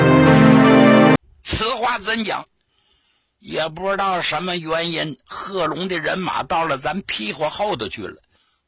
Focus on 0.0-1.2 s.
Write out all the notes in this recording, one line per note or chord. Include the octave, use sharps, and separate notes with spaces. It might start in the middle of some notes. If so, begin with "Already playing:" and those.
Already playing: F2 C3 D#3 C5
C3 D#3 A3 C4
D5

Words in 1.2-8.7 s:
此话怎讲？也不知道什么原因，贺龙的人马到了咱屁股后头去了，